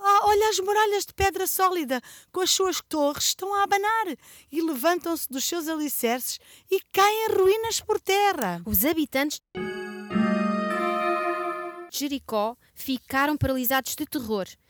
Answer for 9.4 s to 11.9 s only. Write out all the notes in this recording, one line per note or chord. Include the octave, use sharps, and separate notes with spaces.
G#3 F#4
G3 A3 F4 D#5
F4 E6 A6 D7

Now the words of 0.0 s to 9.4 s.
ah, olha as muralhas de pedra sólida, com as suas torres, estão a abanar e levantam-se dos seus alicerces e caem em ruínas por terra. Os habitantes